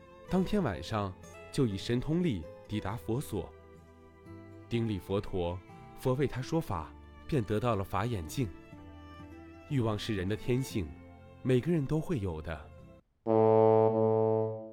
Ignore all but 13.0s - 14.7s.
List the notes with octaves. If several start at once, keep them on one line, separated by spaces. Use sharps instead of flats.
A2
A2